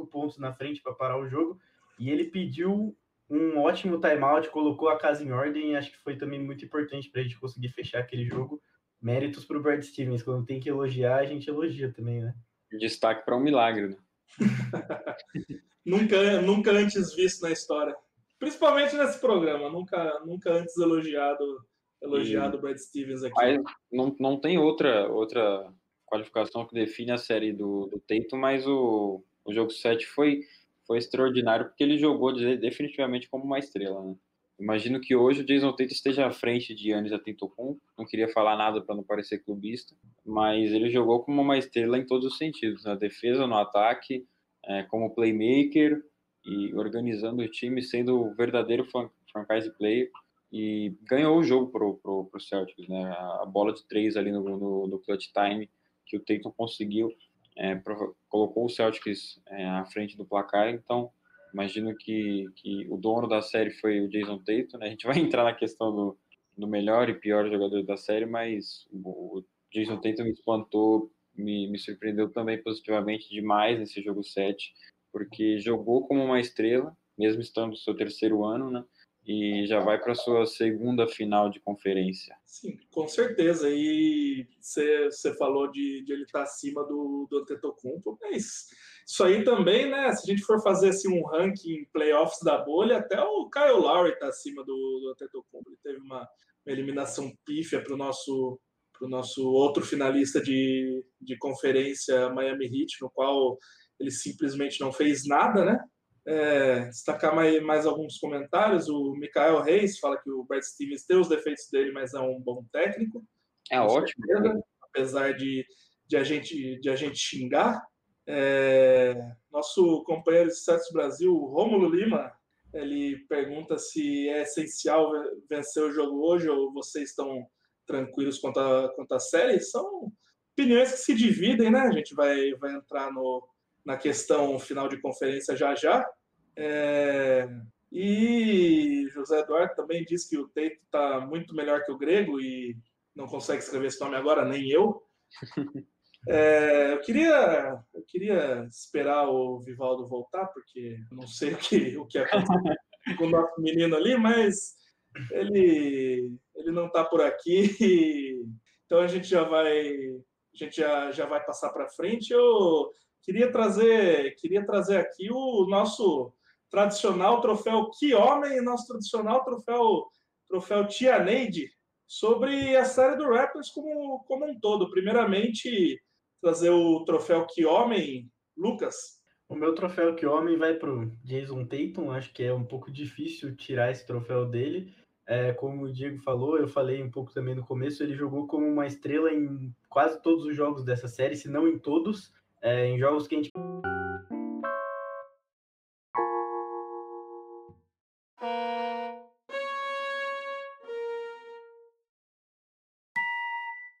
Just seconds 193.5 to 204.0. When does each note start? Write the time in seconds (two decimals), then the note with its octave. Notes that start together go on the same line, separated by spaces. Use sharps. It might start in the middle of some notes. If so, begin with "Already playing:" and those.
193.55 F3 F#4
193.84 F#2 F#4 G4 G5 F6 F#6
194.31 A#3 D4 E4
194.63 C#5 E5 C6 C#6 E6 G6
196.15 F4 A#4 G#5 A5 B5 C#6
198.40 A#3 B4
199.52 C#5
200.84 A#4
203.16 A#5 B6